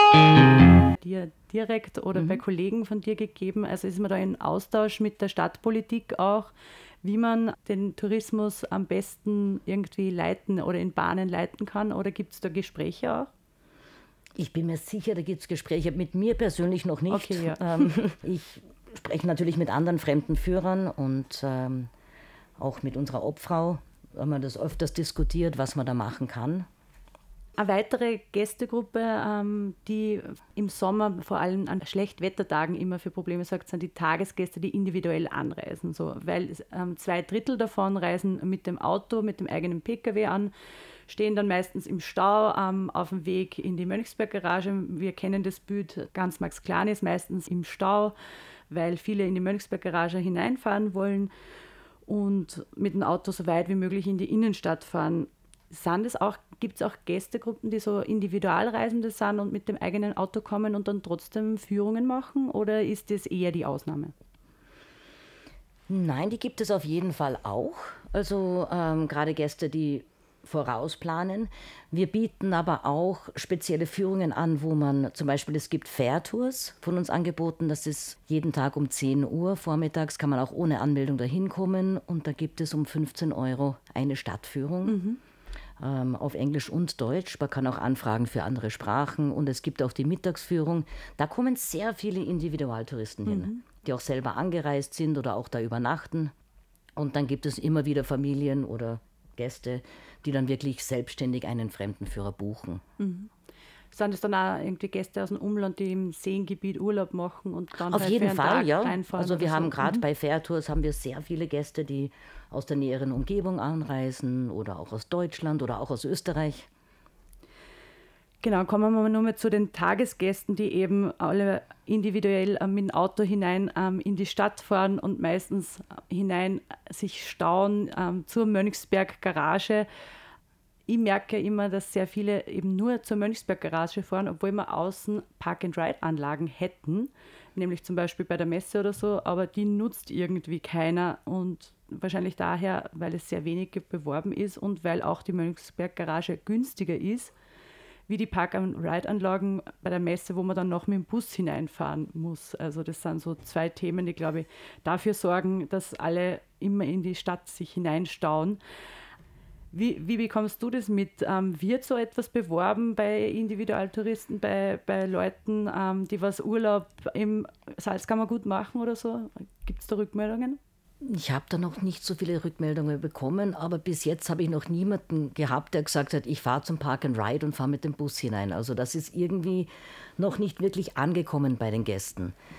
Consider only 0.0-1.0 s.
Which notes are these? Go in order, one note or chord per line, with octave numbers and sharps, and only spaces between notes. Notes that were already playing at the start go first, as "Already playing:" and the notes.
Already playing: G#4
D#3
C3
F2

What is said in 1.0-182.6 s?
dir direkt oder mhm. bei Kollegen von dir gegeben? Also ist man da in Austausch mit der Stadtpolitik auch, wie man den Tourismus am besten irgendwie leiten oder in Bahnen leiten kann? Oder gibt es da Gespräche auch? Ich bin mir sicher, da gibt es Gespräche. Mit mir persönlich noch nicht. Okay, ja. ähm, ich spreche natürlich mit anderen fremden Führern und ähm, auch mit unserer Obfrau haben wir das öfters diskutiert, was man da machen kann. Eine weitere Gästegruppe, ähm, die im Sommer vor allem an Schlechtwettertagen immer für Probleme sorgt, sind die Tagesgäste, die individuell anreisen. So, weil ähm, zwei Drittel davon reisen mit dem Auto, mit dem eigenen Pkw an, stehen dann meistens im Stau ähm, auf dem Weg in die Mönchsberg-Garage. Wir kennen das Bild, ganz Max Klein ist meistens im Stau, weil viele in die Mönchsberg-Garage hineinfahren wollen und mit dem Auto so weit wie möglich in die Innenstadt fahren. Sind es auch, gibt es auch Gästegruppen, die so Individualreisende sind und mit dem eigenen Auto kommen und dann trotzdem Führungen machen oder ist das eher die Ausnahme? Nein, die gibt es auf jeden Fall auch. Also ähm, gerade Gäste, die vorausplanen. Wir bieten aber auch spezielle Führungen an, wo man zum Beispiel, es gibt Fairtours von uns angeboten. Das ist jeden Tag um 10 Uhr vormittags, kann man auch ohne Anmeldung dahin kommen. Und da gibt es um 15 Euro eine Stadtführung. Mhm. Ähm, auf Englisch und Deutsch. Man kann auch anfragen für andere Sprachen und es gibt auch die Mittagsführung. Da kommen sehr viele Individualtouristen mhm. hin, die auch selber angereist sind oder auch da übernachten. Und dann gibt es immer wieder Familien oder Gäste, die dann wirklich selbstständig einen Fremdenführer buchen. Mhm. Sind es dann auch irgendwie Gäste aus dem Umland, die im Seengebiet Urlaub machen und dann Auf halt jeden Fall, ja. Also wir so. haben gerade mhm. bei Fairtours haben wir sehr viele Gäste, die aus der näheren Umgebung anreisen oder auch aus Deutschland oder auch aus Österreich. Genau, kommen wir nur mal zu den Tagesgästen, die eben alle individuell ähm, mit dem Auto hinein ähm, in die Stadt fahren und meistens hinein sich stauen ähm, zur Mönchsberg Garage. Ich merke immer, dass sehr viele eben nur zur Mönchsberg Garage fahren, obwohl wir außen Park-and-Ride-Anlagen hätten, nämlich zum Beispiel bei der Messe oder so, aber die nutzt irgendwie keiner und wahrscheinlich daher, weil es sehr wenig beworben ist und weil auch die Mönchsberg Garage günstiger ist wie die Park-and-Ride-Anlagen bei der Messe, wo man dann noch mit dem Bus hineinfahren muss. Also das sind so zwei Themen, die, glaube ich, dafür sorgen, dass alle immer in die Stadt sich hineinstauen. Wie, wie bekommst du das mit? Ähm, wird so etwas beworben bei Individualtouristen, bei, bei Leuten, ähm, die was Urlaub im Salzkammergut machen oder so? Gibt es da Rückmeldungen? Ich habe da noch nicht so viele Rückmeldungen bekommen, aber bis jetzt habe ich noch niemanden gehabt, der gesagt hat, ich fahre zum Park and Ride und fahre mit dem Bus hinein. Also das ist irgendwie noch nicht wirklich angekommen bei den Gästen.